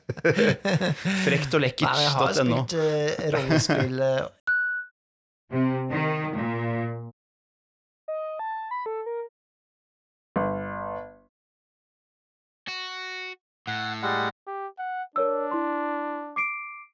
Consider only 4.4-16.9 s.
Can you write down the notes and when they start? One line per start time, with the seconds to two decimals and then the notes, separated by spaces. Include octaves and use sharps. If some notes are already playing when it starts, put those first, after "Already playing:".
4.47 F#6
5.51 C3
5.91 D#3
6.36 A#2
8.08 D#5
8.39 A5
8.71 B5
8.86 A4
9.06 A#4
10.36 G1
12.68 F#4
13.67 A2 F#5
14.02 G3 G#3 F#5
14.47 G4
14.79 F#5
15.16 D4 A#4 C#5 E6
15.51 E4 C6
16.36 D6 C7 D7